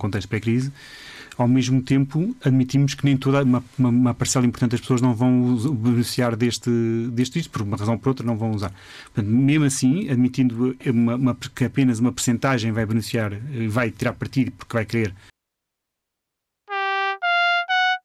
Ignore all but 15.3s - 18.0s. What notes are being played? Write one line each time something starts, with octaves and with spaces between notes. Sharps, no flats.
G4
F5
F#5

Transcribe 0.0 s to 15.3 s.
contexto pré-crise, ao mesmo tempo admitimos que nem toda uma, uma, uma, parcela importante das pessoas não vão beneficiar deste, deste isto, por uma razão ou por outra não vão usar. Portanto, mesmo assim, admitindo uma, uma, que apenas uma percentagem vai beneficiar, vai tirar partido, porque vai querer